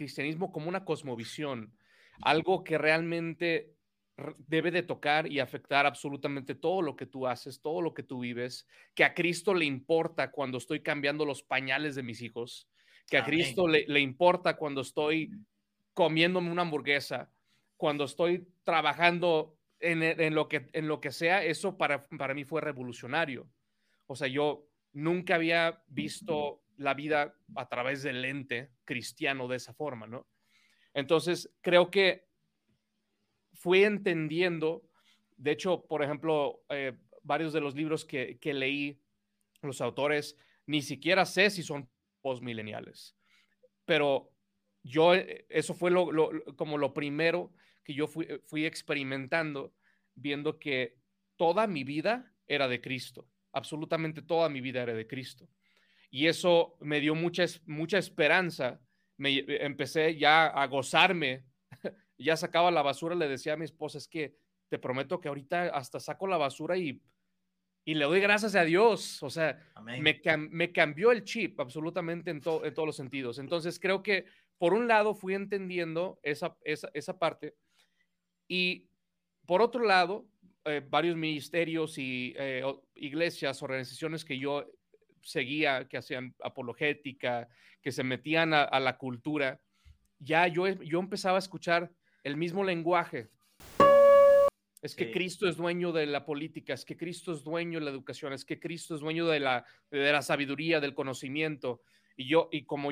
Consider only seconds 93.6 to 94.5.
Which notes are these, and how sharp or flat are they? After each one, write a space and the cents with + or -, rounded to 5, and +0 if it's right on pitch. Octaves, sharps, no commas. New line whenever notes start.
C#5 +25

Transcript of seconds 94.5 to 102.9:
Es que Cristo es dueño de la política, es que Cristo es dueño de la educación, es que Cristo es dueño de la, de la sabiduría, del conocimiento. Y yo, y como